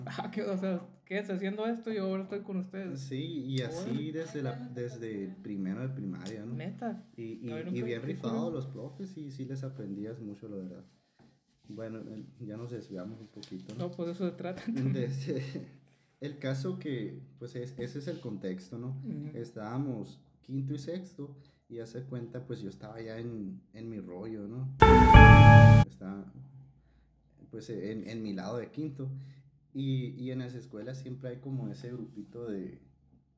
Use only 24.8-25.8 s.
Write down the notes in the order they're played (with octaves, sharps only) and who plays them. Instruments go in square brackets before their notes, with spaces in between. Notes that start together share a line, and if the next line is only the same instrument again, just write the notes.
[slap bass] B1 E2 G#2 [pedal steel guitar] A4
[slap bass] G1 C3 D4 [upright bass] A2 [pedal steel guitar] D5 G#5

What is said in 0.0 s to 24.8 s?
Ah, que, o sea, ¿qué es haciendo esto y ahora estoy con ustedes? Sí, y así desde, la, desde primero de primaria, ¿no? Neta. Y, y, y bien rifados los profes y sí les aprendías mucho, la verdad. Bueno, ya nos desviamos un poquito, ¿no? No, pues eso se trata. el caso que, pues ese es el contexto, ¿no? Estábamos quinto y sexto y hace cuenta, pues yo estaba ya en, en mi rollo, ¿no?